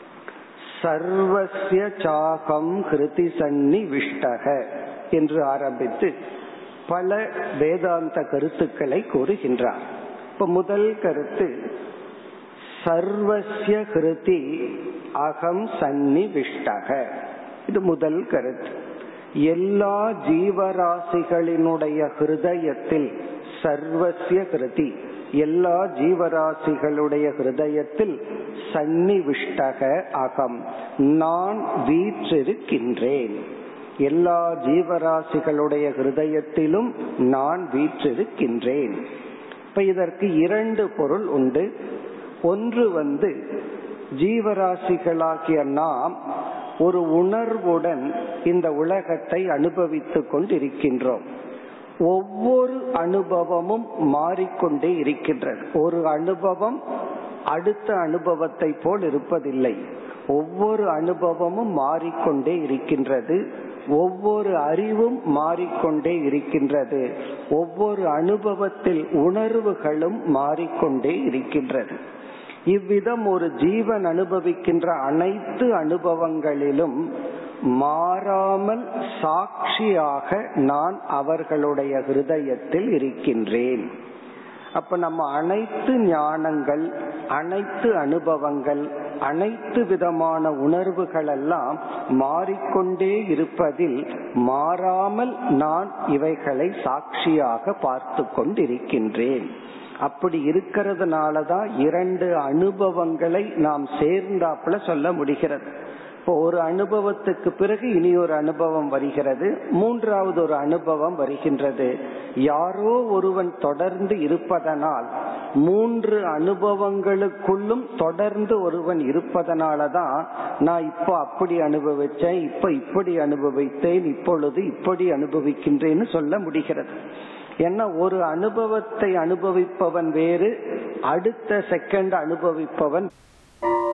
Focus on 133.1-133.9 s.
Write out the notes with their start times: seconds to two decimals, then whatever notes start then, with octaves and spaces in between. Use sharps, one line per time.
133.62 F4 D5 A#5 B5